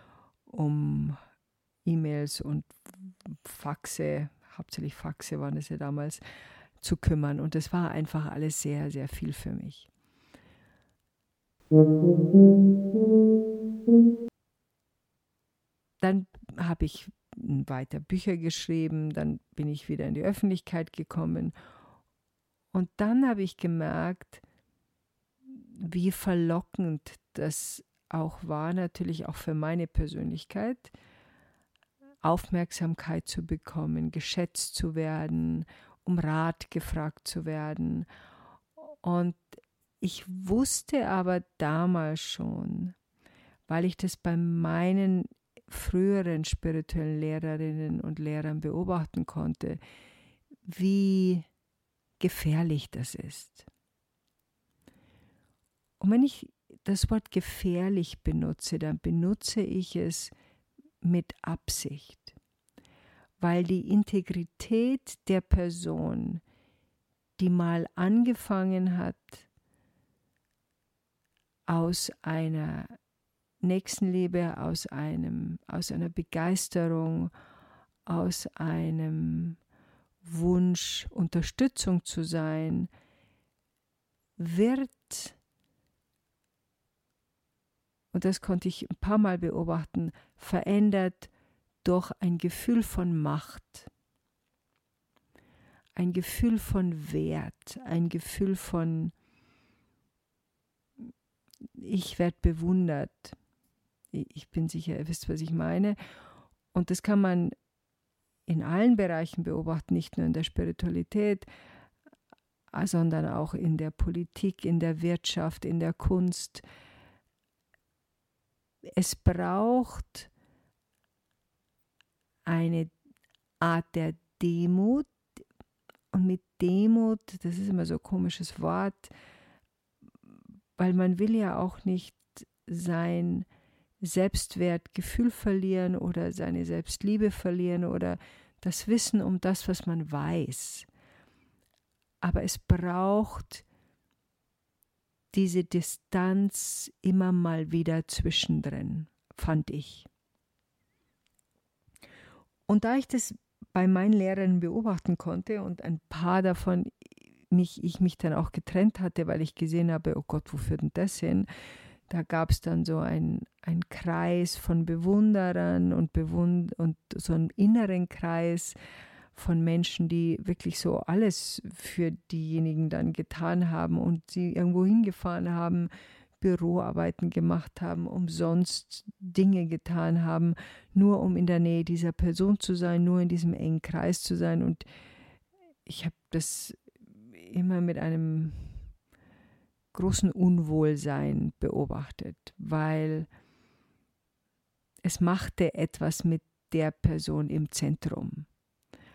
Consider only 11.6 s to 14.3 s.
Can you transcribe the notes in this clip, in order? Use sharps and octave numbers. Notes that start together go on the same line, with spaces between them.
D#3
F3
G3
A3
A#3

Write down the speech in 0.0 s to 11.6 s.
um E-Mails und Faxe, hauptsächlich Faxe waren es ja damals, zu kümmern. Und das war einfach alles sehr, sehr viel für mich.